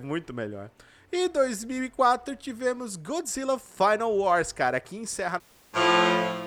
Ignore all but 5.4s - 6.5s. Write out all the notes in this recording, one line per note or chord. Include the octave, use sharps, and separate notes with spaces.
A2 F3